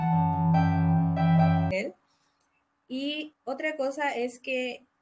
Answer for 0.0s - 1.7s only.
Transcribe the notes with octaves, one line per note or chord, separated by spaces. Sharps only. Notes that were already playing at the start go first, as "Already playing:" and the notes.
Already playing: E3 F#5 A5
F#2
E3
F#2 E5 G5
E3
F#2
E3 E5 G5
F#2 E5 G5